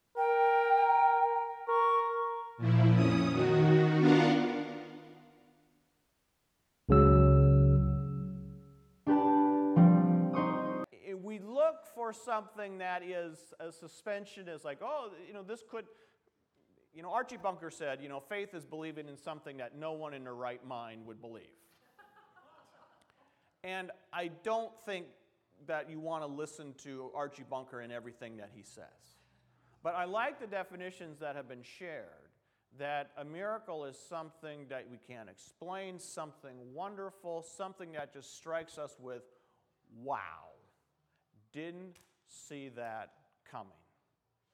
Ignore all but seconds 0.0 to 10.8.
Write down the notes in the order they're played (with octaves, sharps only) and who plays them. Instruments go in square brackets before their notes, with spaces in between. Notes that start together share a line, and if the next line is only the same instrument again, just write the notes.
[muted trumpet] A#4 [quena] G5
[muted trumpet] A#4 [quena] C#6
[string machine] A#2 F3 E4
F2 C#4 D#6
D#3 F#4
B3 D4 F4 A#4 F5 F#5
[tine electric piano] C#2 C#3 F#3 E6
[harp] D4 G4 B4 A5
F3 G3 C4
D#4 C5 C#6 D#6